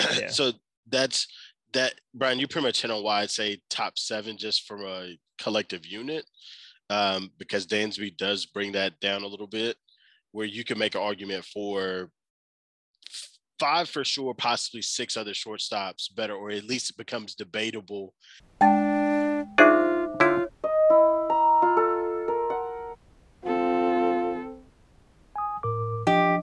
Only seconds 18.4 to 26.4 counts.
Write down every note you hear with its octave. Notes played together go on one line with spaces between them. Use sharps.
G#3 D4 G5 A5 A6
D4 D#4 F4 G#4 C5 E5 D6
D3 E4 F4 C#5
D#5
E4
A#5
F4
A4
A#4
F#5
C4 F4 A4
G#5 D#6
A2 A#4 D6
F3 D4 G4 D#5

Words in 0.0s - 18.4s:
Yeah. so that's that Brian, you pretty much hit on why I'd say top seven just from a collective unit, um, because Dansby does bring that down a little bit, where you can make an argument for five for sure, possibly six other shortstops better, or at least it becomes debatable